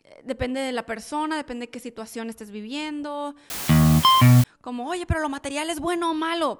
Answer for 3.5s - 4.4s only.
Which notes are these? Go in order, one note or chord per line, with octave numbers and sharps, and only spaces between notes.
D#2
C6
B2